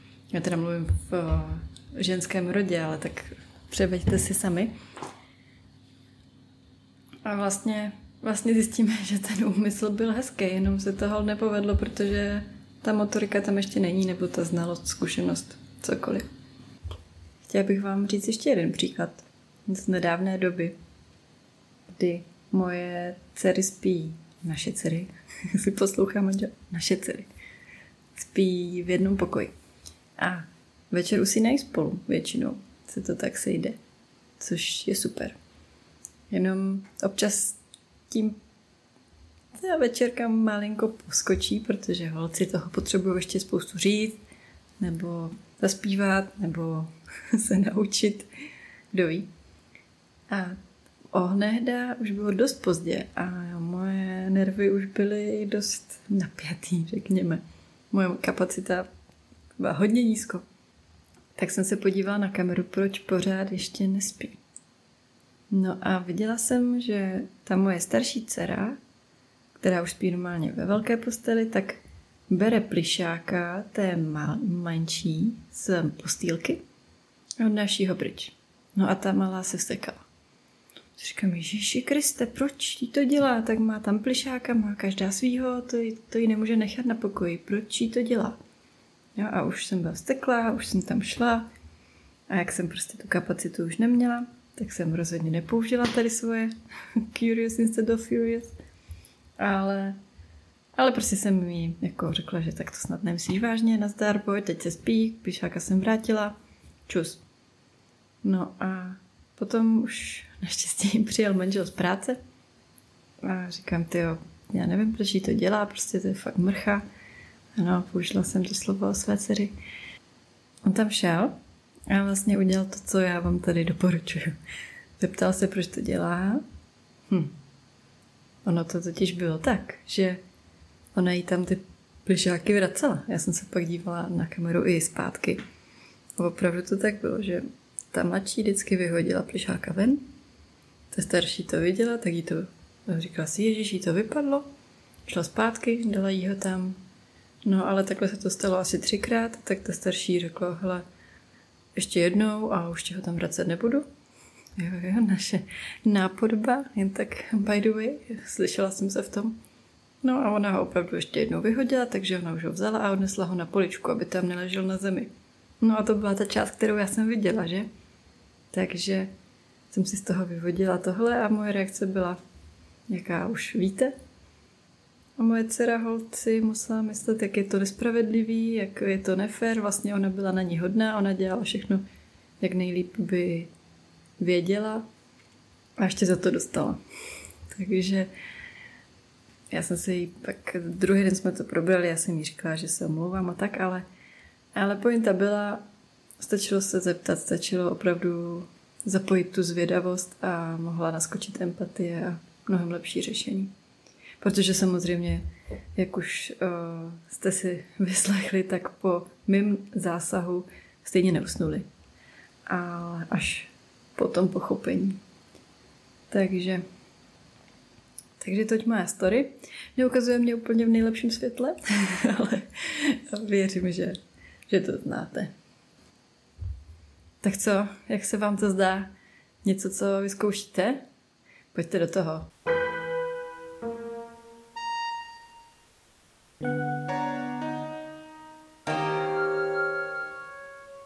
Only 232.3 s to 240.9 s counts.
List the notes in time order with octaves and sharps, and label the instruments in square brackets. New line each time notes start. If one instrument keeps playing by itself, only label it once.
[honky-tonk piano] E3 B4 G6 B6
A#3
[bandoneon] A#5
[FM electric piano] D3 B3 F#5
[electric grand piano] D4 C#5 A#5
D#4
[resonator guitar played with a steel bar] D#3 A#3 [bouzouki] G4 C5 [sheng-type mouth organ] C#5 [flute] F6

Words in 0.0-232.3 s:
Já teda mluvím v ženském rodě, ale tak převeďte si sami. A vlastně, vlastně zjistíme, že ten úmysl byl hezký, jenom se toho nepovedlo, protože ta motorika tam ještě není, nebo ta znalost, zkušenost, cokoliv. Chtěla bych vám říct ještě jeden příklad z nedávné doby, kdy moje dcery spí, naše dcery, si poslouchám naše dcery, spí v jednom pokoji. A večer usínají spolu většinou, se to tak sejde, což je super. Jenom občas tím ta večerka malinko poskočí, protože holci toho potřebují ještě spoustu říct, nebo zaspívat, nebo se naučit, kdo ví. A ohnehda už bylo dost pozdě a moje nervy už byly dost napjatý, řekněme. Moje kapacita byla hodně nízko. Tak jsem se podívala na kameru, proč pořád ještě nespí. No a viděla jsem, že ta moje starší dcera, která už spí normálně ve velké posteli, tak bere plišáka té mal, manší z postýlky odnáší ho pryč. No a ta malá se vstekala. Říkám, Ježíši Kriste, proč jí to dělá? Tak má tam plišáka, má každá svýho, to, jí, to jí nemůže nechat na pokoji. Proč jí to dělá? Jo, a už jsem byla steklá, už jsem tam šla a jak jsem prostě tu kapacitu už neměla, tak jsem rozhodně nepoužila tady svoje curious instead of furious. Ale, ale prostě jsem mi jako řekla, že tak to snad nemyslíš vážně, nazdar, boj, teď se spí, píšáka jsem vrátila, čus. No a potom už naštěstí přijel manžel z práce a říkám, ty jo, já nevím, proč jí to dělá, prostě to je fakt mrcha. Ano, použila jsem to slovo o své dceři. On tam šel a vlastně udělal to, co já vám tady doporučuju. Zeptal se, proč to dělá. Hm. Ono to totiž bylo tak, že ona jí tam ty plišáky vracela. Já jsem se pak dívala na kameru i zpátky. Opravdu to tak bylo, že ta mladší vždycky vyhodila plišáka ven, ta starší to viděla, tak jí to říkala si, ježiš, jí to vypadlo, šla zpátky, dala jí ho tam. No ale takhle se to stalo asi třikrát, tak ta starší řekla, hele, ještě jednou a už ti ho tam vracet nebudu. Jo, jo, naše nápodba, jen tak by the way, slyšela jsem se v tom. No a ona ho opravdu ještě jednou vyhodila, takže ona už ho vzala a odnesla ho na poličku, aby tam neležel na zemi. No a to byla ta část, kterou já jsem viděla, že? Takže jsem si z toho vyvodila tohle a moje reakce byla, jaká už víte. A moje dcera holci musela myslet, jak je to nespravedlivý, jak je to nefér. Vlastně ona byla na ní hodná, ona dělala všechno, jak nejlíp by věděla a ještě za to dostala. Takže já jsem si jí pak, druhý den jsme to probrali, já jsem jí říkala, že se omlouvám a tak, ale, ale pointa byla, stačilo se zeptat, stačilo opravdu zapojit tu zvědavost a mohla naskočit empatie a mnohem lepší řešení. Protože samozřejmě, jak už uh, jste si vyslechli, tak po mém zásahu stejně neusnuli. Ale až po tom pochopení. Takže takže toť moje story. Neukazuje mě úplně v nejlepším světle, ale věřím, že, že to znáte. Tak co, jak se vám to zdá? Něco, co vyzkoušíte? Pojďte do toho.